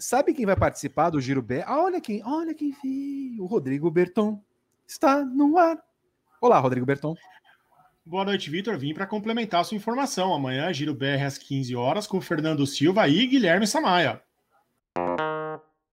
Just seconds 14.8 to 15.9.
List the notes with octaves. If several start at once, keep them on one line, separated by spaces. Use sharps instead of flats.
F2
F2
D#3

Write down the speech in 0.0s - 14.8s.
Sabe quem vai participar do Giro BR? Ah, olha quem, olha quem veio. O Rodrigo Berton está no ar. Olá, Rodrigo Berton. Boa noite, Vitor. Vim para complementar a sua informação. Amanhã, Giro BR às 15 horas, com Fernando Silva e Guilherme Samaia.